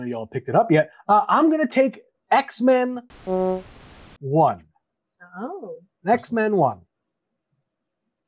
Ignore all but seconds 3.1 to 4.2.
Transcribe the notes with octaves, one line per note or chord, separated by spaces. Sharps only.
F#3